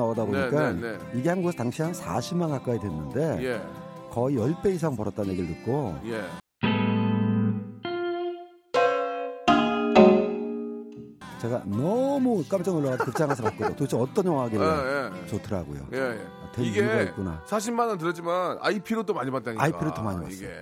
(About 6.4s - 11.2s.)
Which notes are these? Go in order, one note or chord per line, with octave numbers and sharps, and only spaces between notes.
A2 G3 G#3 B3 A4
F4
C#4 B4 C5 F5
A#3 D4 F4 G#4 F6
F#3 G#3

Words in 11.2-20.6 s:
제가 너무 깜짝 놀라서 극장 가서 봤거든요. 도대체 어떤 영화길래 예, 예. 좋더라고요. 예, 예. 될 이유가 이게 있구나. 40만 원 들었지만 IP로 또 많이 봤다니까. IP로 더 많이 봤어요. 이게